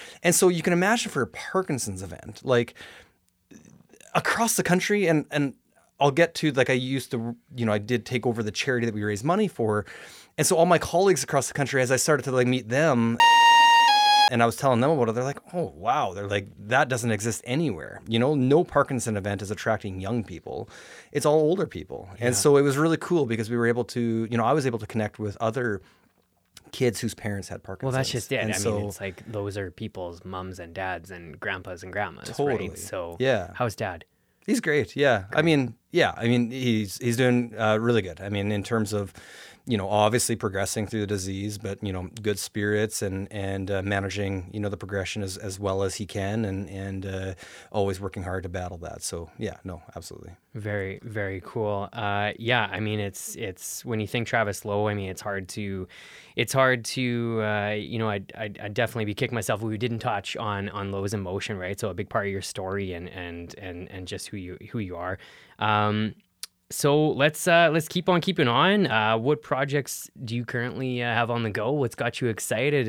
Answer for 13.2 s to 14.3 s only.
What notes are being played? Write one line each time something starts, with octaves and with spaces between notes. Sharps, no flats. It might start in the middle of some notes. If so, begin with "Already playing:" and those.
Already playing: A#5
G#5